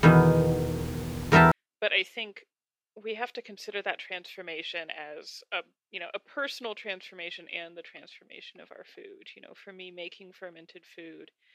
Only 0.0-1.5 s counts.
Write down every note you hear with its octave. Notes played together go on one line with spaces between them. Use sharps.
E2 B2 D#3
E2 A#4 E5 G5 A5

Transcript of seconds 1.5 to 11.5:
but I think we have to consider that transformation as a you know a personal transformation and the transformation of our food you know for me making fermented food